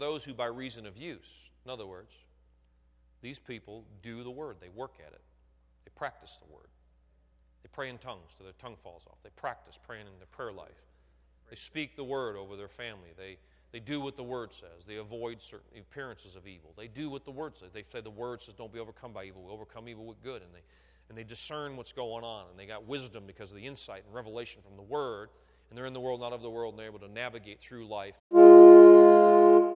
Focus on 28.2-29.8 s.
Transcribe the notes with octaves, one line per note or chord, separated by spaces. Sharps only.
G#3 F4